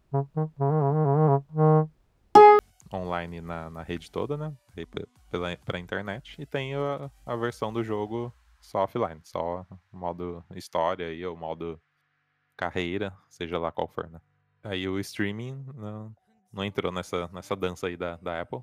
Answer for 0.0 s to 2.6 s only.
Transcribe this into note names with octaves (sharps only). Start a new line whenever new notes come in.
C#3
D#3
C#3
D#3
C#3
D#3
C#3
D#3
C#3
D#3
G#4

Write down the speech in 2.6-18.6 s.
online na, na rede toda, né? Pe- Pela, pra internet. E tem a, a versão do jogo só offline, só modo história e o modo carreira, seja lá qual for, né? Aí o streaming não, não entrou nessa, nessa dança aí da, da Apple.